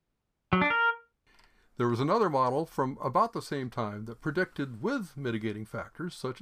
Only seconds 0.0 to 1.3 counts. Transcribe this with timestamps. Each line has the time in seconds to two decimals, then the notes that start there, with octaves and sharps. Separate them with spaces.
0.53 F#3
0.61 D4
0.70 A#4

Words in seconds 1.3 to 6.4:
There was another model from about the same time that predicted, with mitigating factors such